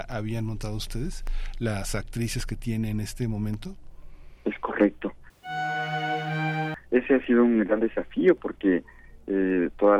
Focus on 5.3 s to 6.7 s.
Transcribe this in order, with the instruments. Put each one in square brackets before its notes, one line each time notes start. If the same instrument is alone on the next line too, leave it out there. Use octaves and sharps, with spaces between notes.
[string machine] D#3 [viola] F#5
[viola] G5